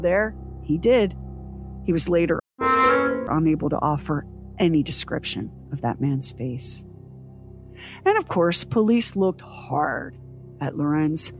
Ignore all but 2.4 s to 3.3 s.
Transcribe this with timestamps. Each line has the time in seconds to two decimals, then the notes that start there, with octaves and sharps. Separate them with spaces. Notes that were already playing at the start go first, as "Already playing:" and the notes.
2.61 C4 A#4
2.76 C4
2.83 B4
2.90 C#4
3.05 C5